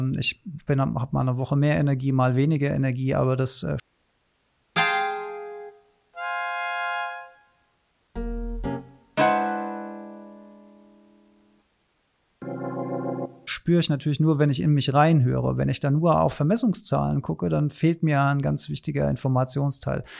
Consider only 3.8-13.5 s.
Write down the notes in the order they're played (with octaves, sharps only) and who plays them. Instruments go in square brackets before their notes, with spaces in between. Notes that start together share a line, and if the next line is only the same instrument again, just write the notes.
[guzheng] G#4 F5 G5 A5 C6
[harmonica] C5 F5 G#5
[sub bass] E1 [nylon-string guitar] A#3
[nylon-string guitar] C3 A#3 C#4
[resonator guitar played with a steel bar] G#3 D4 E4 B4 C5 F#5
[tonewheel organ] C3 E3 F#3 C4 C#4 F4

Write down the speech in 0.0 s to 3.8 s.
Ähm, ich bin, habe mal eine Woche mehr Energie, mal weniger Energie, aber das äh,